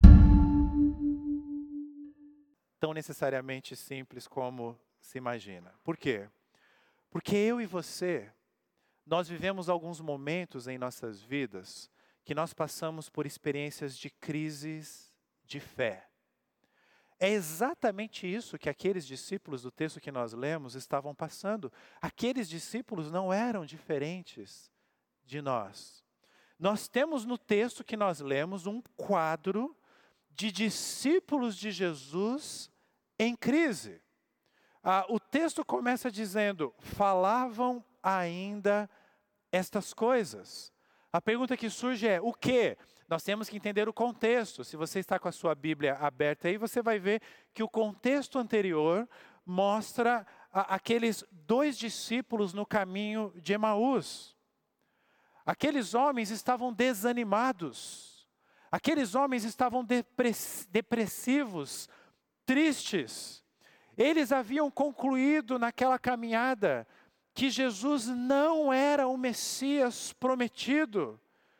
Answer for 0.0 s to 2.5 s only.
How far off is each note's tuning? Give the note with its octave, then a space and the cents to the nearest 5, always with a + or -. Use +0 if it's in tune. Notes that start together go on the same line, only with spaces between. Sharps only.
D4 -15